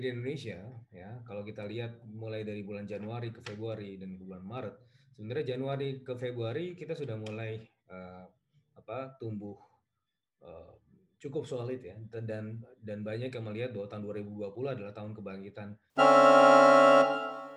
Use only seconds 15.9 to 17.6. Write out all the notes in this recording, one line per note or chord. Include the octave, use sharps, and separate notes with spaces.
D3 C4 C#4 E5 F6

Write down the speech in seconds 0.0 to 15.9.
di Indonesia ya kalau kita lihat mulai dari bulan Januari ke Februari dan bulan Maret sebenarnya Januari ke Februari kita sudah mulai uh, apa tumbuh uh, cukup solid ya dan dan banyak yang melihat bahwa tahun 2020 adalah tahun kebangkitan